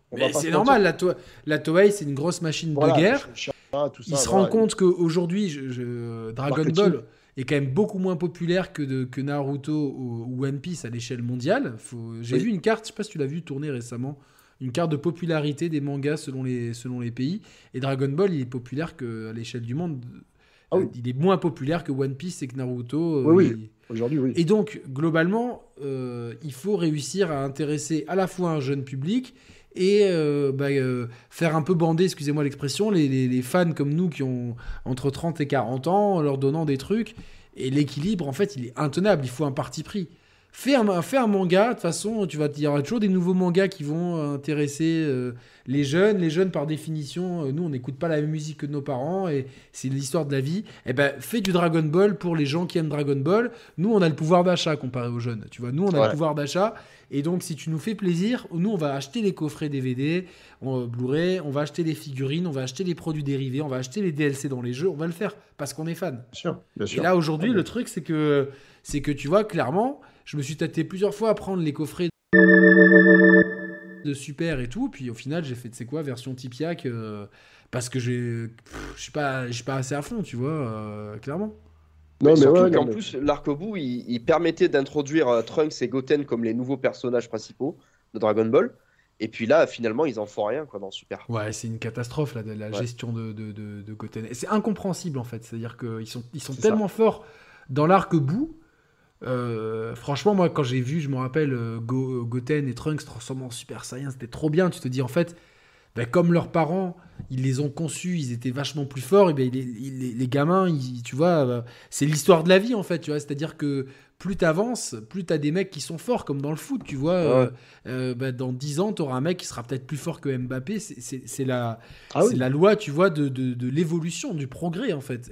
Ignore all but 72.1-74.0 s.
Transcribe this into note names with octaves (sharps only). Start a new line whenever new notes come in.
F#3 E4 A4 D5 A6